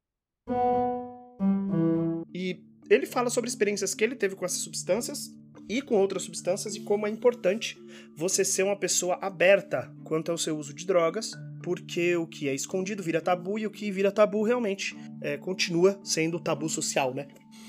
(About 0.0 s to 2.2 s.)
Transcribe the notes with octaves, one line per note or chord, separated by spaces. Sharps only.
B3
G3
E3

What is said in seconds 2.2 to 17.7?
E ele fala sobre experiências que ele teve com essas substâncias e com outras substâncias e como é importante você ser uma pessoa aberta quanto ao seu uso de drogas porque o que é escondido vira tabu e o que vira tabu realmente é, continua sendo tabu social, né?